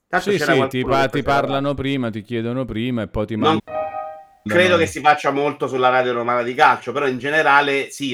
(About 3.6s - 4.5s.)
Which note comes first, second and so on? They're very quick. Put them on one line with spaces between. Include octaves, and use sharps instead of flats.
D#5 F#5 G5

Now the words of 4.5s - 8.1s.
Non credo che si faccia molto sulla radio romana di calcio, però in generale sì,